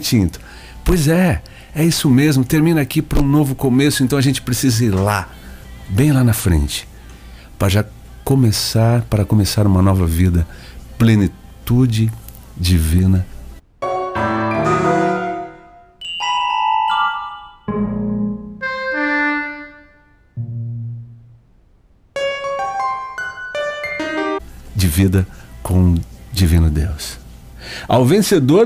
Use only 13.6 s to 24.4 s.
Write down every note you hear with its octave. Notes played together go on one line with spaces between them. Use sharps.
F#4 C#5 C#6
A2 D5 B5 G6
D#2 E5 D7
F#3 D#6
E4 B4 F5
F7 F#7
G#5 A#5 B5 B6 E7 F#7
A5
D6 F6 F#7
A#1 G#3
C5
D4
A#2
C#5
C#6
G5
C6
F#6
D5
C7
D#4
G4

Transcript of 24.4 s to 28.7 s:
de vida com divino Deus. Ao vencedor